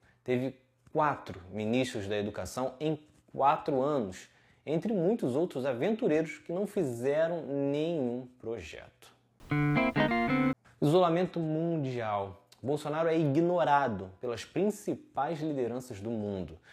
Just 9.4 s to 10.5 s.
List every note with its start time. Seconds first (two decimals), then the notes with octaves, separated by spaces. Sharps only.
9.51 D3
9.76 A#3 C4 E4
9.96 D3 G#3 B3 D#4
10.08 A#3 F4
10.28 D3 B3 C4